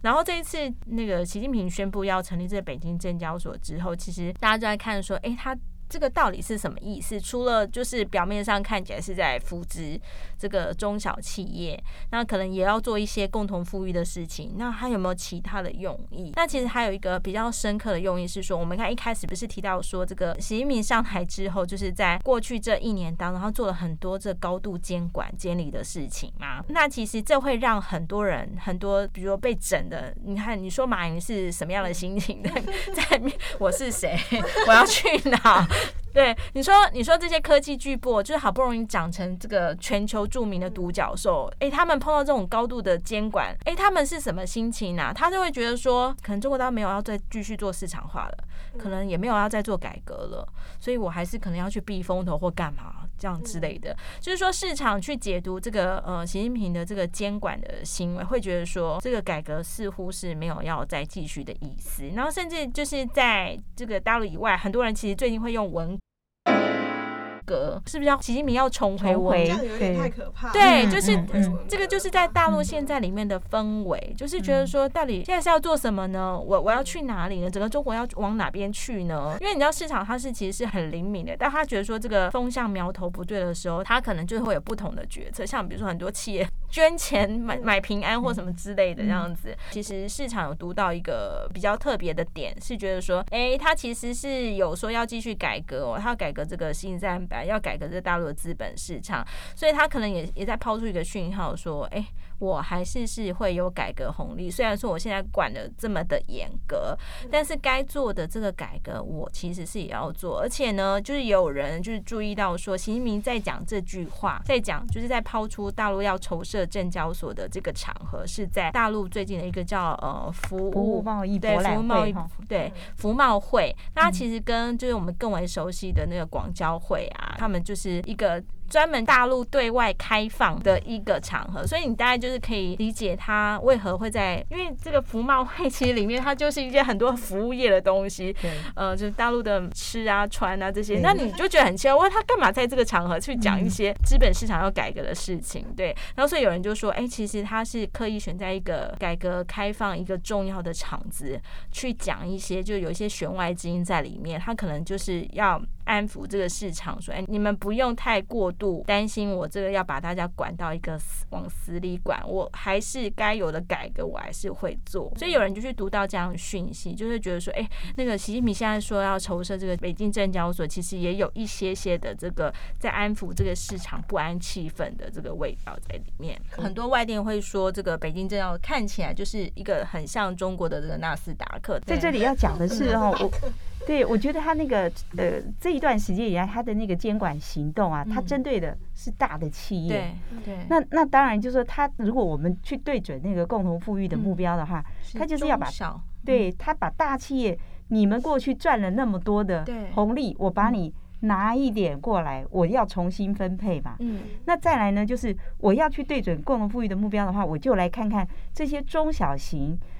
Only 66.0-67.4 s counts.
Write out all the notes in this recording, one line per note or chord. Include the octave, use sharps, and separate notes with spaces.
A2 G#3 C4 D4 E4 F4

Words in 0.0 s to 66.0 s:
然后这一次那个习近平宣布要成立这北京证交所之后，其实大家就在看说，哎，他。这个到底是什么意思？除了就是表面上看起来是在扶植这个中小企业，那可能也要做一些共同富裕的事情。那还有没有其他的用意？那其实还有一个比较深刻的用意是说，我们看一开始不是提到说，这个习近平上台之后，就是在过去这一年当中，他做了很多这高度监管监理的事情嘛。那其实这会让很多人很多，比如说被整的，你看你说马云是什么样的心情的？在我是谁？我要去哪？对你说，你说这些科技巨擘就是好不容易长成这个全球著名的独角兽，哎，他们碰到这种高度的监管，哎，他们是什么心情啊？他就会觉得说，可能中国大陆没有要再继续做市场化了，可能也没有要再做改革了，所以我还是可能要去避风头或干嘛这样之类的。就是说，市场去解读这个呃习近平的这个监管的行为，会觉得说这个改革似乎是没有要再继续的意思。然后甚至就是在这个大陆以外，很多人其实最近会用文。